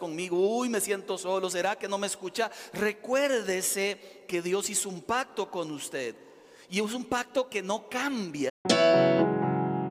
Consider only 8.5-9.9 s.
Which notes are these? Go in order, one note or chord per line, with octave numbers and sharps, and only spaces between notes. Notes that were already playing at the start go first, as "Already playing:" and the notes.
F#3
E3 B3 E4 C#5
C#3 F#3
E3 G#3
C#3 F#3